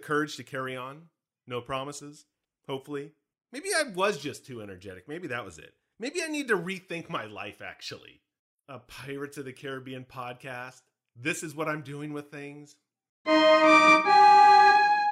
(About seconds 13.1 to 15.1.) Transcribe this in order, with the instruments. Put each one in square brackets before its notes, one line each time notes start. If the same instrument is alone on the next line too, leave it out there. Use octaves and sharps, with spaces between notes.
[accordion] D#4 D#5 [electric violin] C6
[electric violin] D6
[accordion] G4 [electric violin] G#5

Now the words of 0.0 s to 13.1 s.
courage to carry on. No promises. Hopefully. Maybe I was just too energetic. Maybe that was it. Maybe I need to rethink my life, actually. A Pirates of the Caribbean podcast. This is what I'm doing with things.